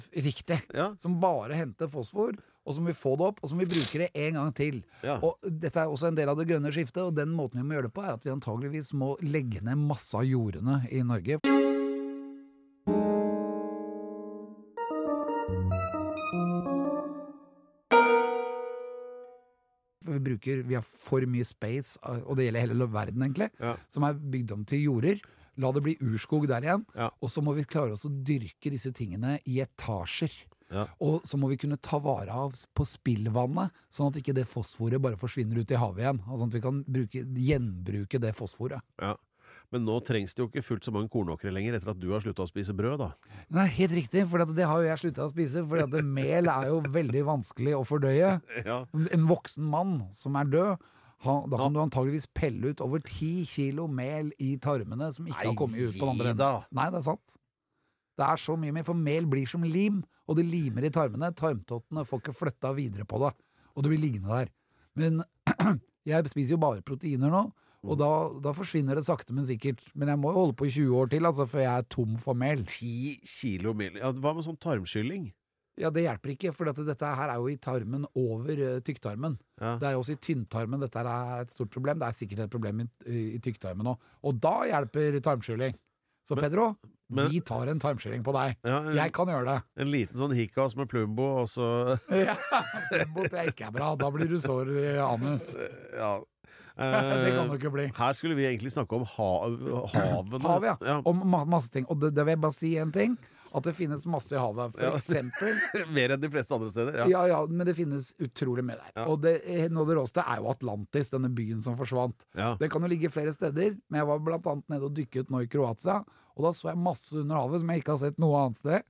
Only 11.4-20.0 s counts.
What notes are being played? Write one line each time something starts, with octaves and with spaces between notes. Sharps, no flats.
C#4 G#4
G#3 A3 D4 D#4
A#4
D#4
D4
A#4
F#2
E5
D#4
D#6
F3
C#4
D4
B3 A#4 A#5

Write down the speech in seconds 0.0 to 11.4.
riktig, Ja. som bare henter fosfor, og så må vi få det opp, og så må vi bruke det en gang til. Ja. Og dette er også en del av det grønne skiftet, og den måten vi må gjøre det på, er at vi antageligvis må legge ned masse av jordene i Norge,